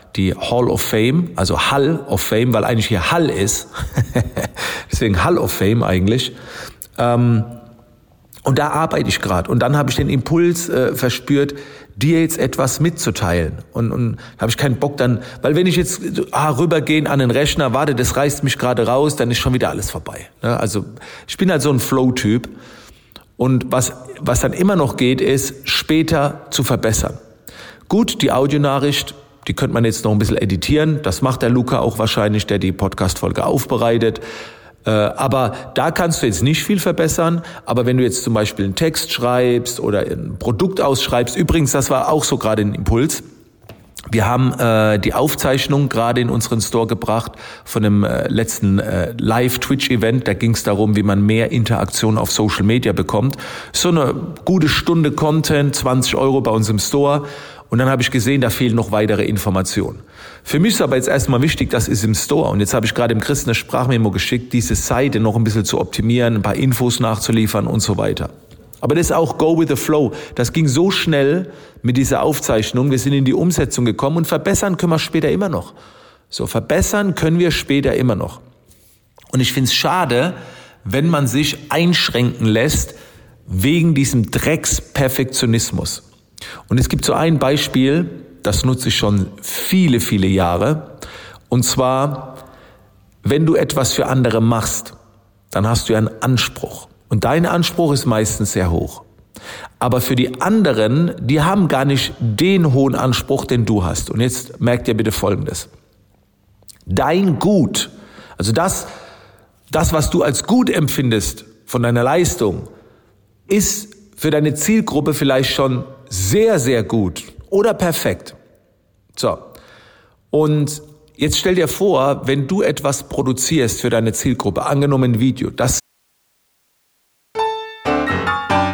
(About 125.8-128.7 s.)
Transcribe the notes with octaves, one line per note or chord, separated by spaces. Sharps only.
A4 A5
D2 A3 C4 D4 F#5 E7
F1 F#2 E6 A#6
G#5 C#6 D#6 F6 A6
F#2 D4 G5 A5 B5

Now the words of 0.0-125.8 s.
die Hall of Fame, also Hall of Fame, weil eigentlich hier Hall ist. Deswegen Hall of Fame eigentlich. Ähm, und da arbeite ich gerade. Und dann habe ich den Impuls äh, verspürt, dir jetzt etwas mitzuteilen. Und, und habe ich keinen Bock dann, weil wenn ich jetzt ah, rübergehen an den Rechner, warte, das reißt mich gerade raus, dann ist schon wieder alles vorbei. Ne? also ich bin halt so ein Flow-Typ. Und was, was dann immer noch geht, ist, später zu verbessern. Gut, die Audionachricht, die könnte man jetzt noch ein bisschen editieren. Das macht der Luca auch wahrscheinlich, der die Podcast-Folge aufbereitet. Äh, aber da kannst du jetzt nicht viel verbessern. Aber wenn du jetzt zum Beispiel einen Text schreibst oder ein Produkt ausschreibst, übrigens, das war auch so gerade ein Impuls. Wir haben äh, die Aufzeichnung gerade in unseren Store gebracht von dem äh, letzten äh, Live-Twitch-Event. Da ging es darum, wie man mehr Interaktion auf Social Media bekommt. So eine gute Stunde Content, 20 Euro bei uns im Store. Und dann habe ich gesehen, da fehlen noch weitere Informationen. Für mich ist aber jetzt erstmal wichtig, das ist im Store. Und jetzt habe ich gerade im Christen eine Sprachmemo geschickt, diese Seite noch ein bisschen zu optimieren, ein paar Infos nachzuliefern und so weiter. Aber das ist auch Go with the Flow. Das ging so schnell mit dieser Aufzeichnung. Wir sind in die Umsetzung gekommen und verbessern können wir später immer noch. So, verbessern können wir später immer noch. Und ich finde es schade, wenn man sich einschränken lässt wegen diesem Drecksperfektionismus. Und es gibt so ein Beispiel, das nutze ich schon viele, viele Jahre. Und zwar, wenn du etwas für andere machst, dann hast du einen Anspruch. Und dein Anspruch ist meistens sehr hoch. Aber für die anderen, die haben gar nicht den hohen Anspruch, den du hast. Und jetzt merkt ihr bitte Folgendes. Dein Gut, also das, das, was du als gut empfindest von deiner Leistung, ist für deine Zielgruppe vielleicht schon sehr, sehr gut oder perfekt. So. Und Jetzt stell dir vor, wenn du etwas produzierst für deine Zielgruppe, angenommen ein Video, das